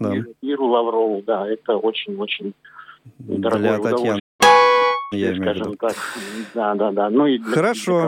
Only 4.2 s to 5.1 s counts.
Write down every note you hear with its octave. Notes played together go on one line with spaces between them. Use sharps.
B4 G#5 C#6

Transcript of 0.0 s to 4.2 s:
да. Иру, Иру Лаврову, да, это очень-очень для Татьяны,